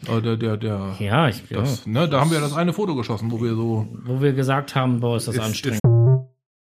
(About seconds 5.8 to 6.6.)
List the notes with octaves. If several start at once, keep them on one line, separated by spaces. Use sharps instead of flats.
A#2
C3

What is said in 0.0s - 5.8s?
Aber der, der, der, ja, ich, das, ja. Ne, da haben wir das eine Foto geschossen, wo wir so. Wo wir gesagt haben, boah, ist das ist, anstrengend.